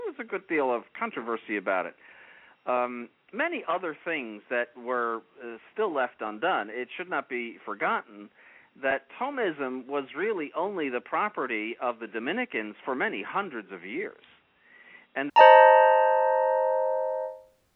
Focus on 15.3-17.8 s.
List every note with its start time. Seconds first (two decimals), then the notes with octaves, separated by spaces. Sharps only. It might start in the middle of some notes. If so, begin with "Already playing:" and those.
15.36 C5 D#5 A5 A#5